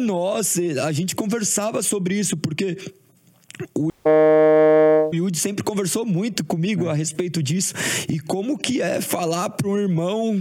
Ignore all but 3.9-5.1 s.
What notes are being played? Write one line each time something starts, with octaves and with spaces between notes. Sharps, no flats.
D#3